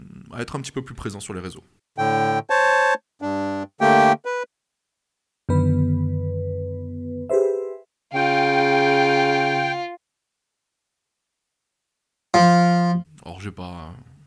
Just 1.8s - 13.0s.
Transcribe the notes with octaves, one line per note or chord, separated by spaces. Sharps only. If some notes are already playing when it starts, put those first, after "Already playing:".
A2 D3 G5
C5 C#5 A5
G2 D4
D3 A3 A#3 G4 G5
B4
F#2 D3 D#3 B3 B4
G4 G#4 B4 C5 E5
C#3 F4 G5
F3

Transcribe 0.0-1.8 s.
être un petit peu plus présent sur les réseaux.